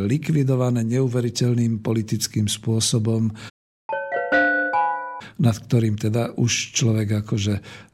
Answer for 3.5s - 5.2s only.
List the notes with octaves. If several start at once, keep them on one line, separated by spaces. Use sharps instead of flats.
C#5 A5
B4 C#5 F5
D4 C5 E5 F5 F#6
G#5 B5